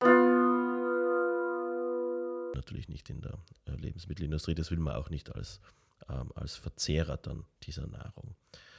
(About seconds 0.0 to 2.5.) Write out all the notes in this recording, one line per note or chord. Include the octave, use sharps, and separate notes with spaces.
B3 F4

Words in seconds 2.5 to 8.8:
natürlich nicht in der äh, Lebensmittelindustrie, das will man auch nicht als, ähm, als Verzehrer dann dieser Nahrung.